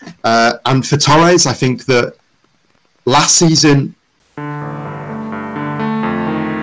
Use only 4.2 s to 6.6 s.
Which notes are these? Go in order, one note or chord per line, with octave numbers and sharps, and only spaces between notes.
D3
A1
G2
A3
G2
D3
A3
F2
D#3